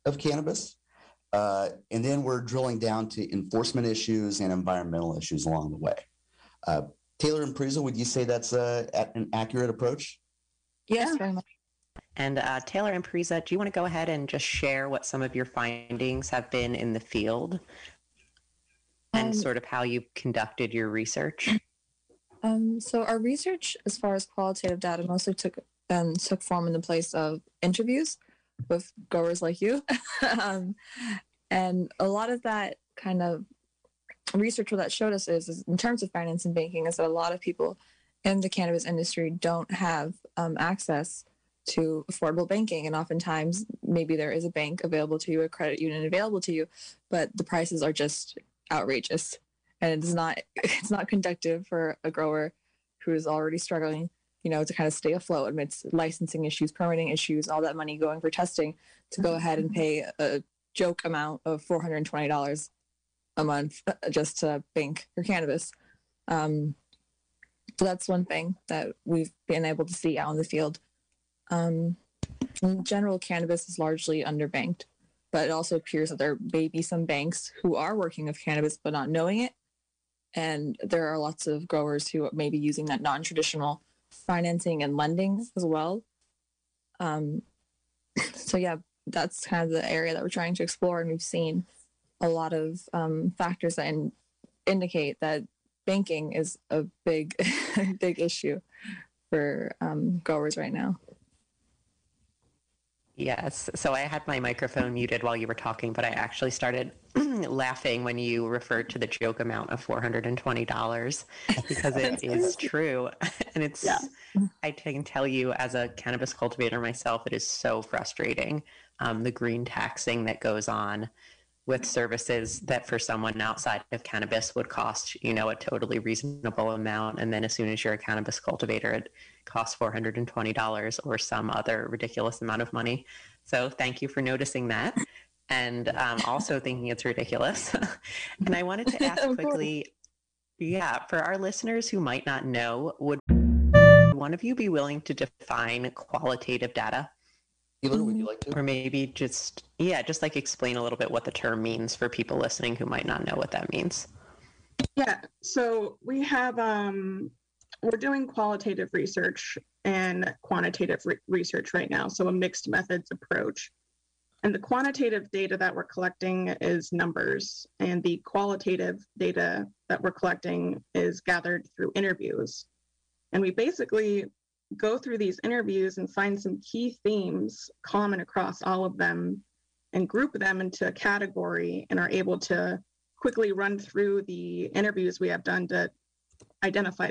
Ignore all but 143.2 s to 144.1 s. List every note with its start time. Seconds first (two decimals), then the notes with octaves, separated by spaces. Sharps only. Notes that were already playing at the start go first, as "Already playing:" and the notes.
143.29 C#2 F3 A#3
143.74 A#2 E3 G3 D5